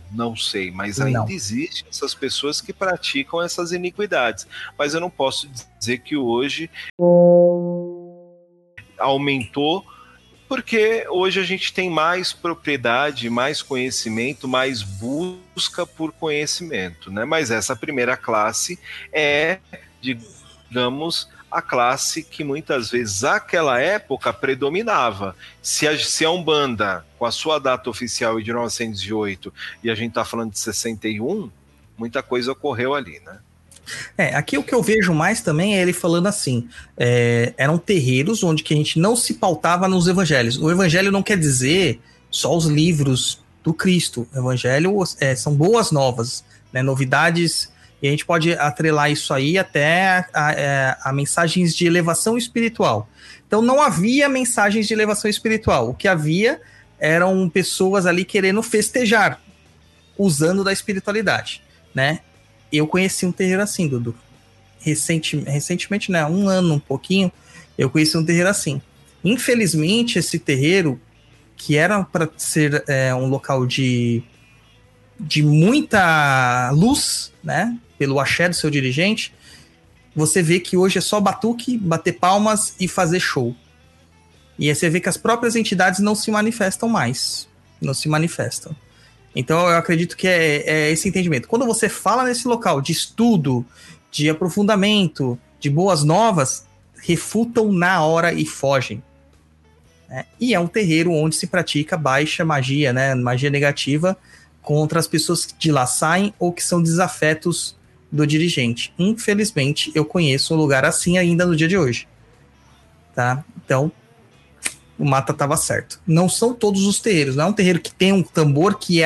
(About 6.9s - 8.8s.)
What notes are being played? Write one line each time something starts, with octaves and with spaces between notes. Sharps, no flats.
F3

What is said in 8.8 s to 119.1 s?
aumentou, porque hoje a gente tem mais propriedade, mais conhecimento, mais busca por conhecimento. Né? Mas essa primeira classe é, digamos, a classe que muitas vezes, naquela época, predominava. Se a, se a Umbanda, com a sua data oficial de 1908, e a gente está falando de 61, muita coisa ocorreu ali, né? É, aqui o que eu vejo mais também é ele falando assim: é, eram terreiros onde que a gente não se pautava nos evangelhos. O evangelho não quer dizer só os livros do Cristo. O evangelho é, são boas novas, né, novidades, e a gente pode atrelar isso aí até a, a- a mensagens de elevação espiritual. Então não havia mensagens de elevação espiritual. O que havia eram pessoas ali querendo festejar, usando da espiritualidade, né? Eu conheci um terreiro assim, Dudu. Recenti, recentemente, né? Um ano, um pouquinho, eu conheci um terreiro assim. Infelizmente, esse terreiro, que era para ser é, um local de, de muita luz, né? Pelo axé do seu dirigente, você vê que hoje é só batuque, bater palmas e fazer show. E aí você vê que as próprias entidades não se manifestam mais. Não se manifestam. Então eu acredito que é, é esse entendimento. Quando você fala nesse local de estudo, de aprofundamento, de boas novas, refutam na hora e fogem. né? E é um terreiro onde se pratica baixa magia, né? Magia negativa contra as pessoas que de lá saem ou que são desafetos do dirigente. Infelizmente, eu conheço um lugar assim ainda no dia de hoje. Tá? Então, o Mata tava certo. Não são todos os terreiros, não é um terreiro que tem um tambor que é